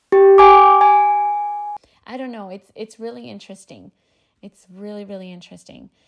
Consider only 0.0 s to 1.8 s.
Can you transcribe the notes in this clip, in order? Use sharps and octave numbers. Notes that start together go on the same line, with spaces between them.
G4
G5 G#5 D6
G#5